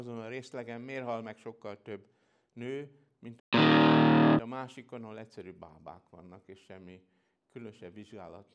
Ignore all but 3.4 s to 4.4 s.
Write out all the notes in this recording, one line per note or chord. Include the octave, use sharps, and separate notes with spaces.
A#2 D#3